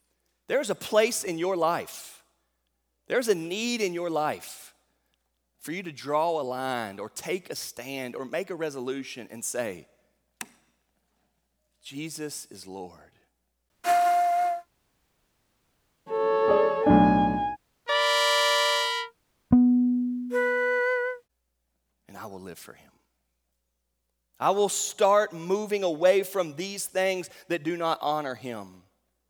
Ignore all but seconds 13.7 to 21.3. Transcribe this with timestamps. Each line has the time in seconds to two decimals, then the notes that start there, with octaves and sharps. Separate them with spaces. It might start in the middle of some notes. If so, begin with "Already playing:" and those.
13.86 F5
16.10 A4 C#5
16.48 G#4 D5
16.86 B1 A2 D4 G#5
17.89 A#4 D5 B5
19.52 B3
20.32 B4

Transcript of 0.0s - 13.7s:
There's a place in your life, there's a need in your life for you to draw a line or take a stand or make a resolution and say, Jesus is Lord,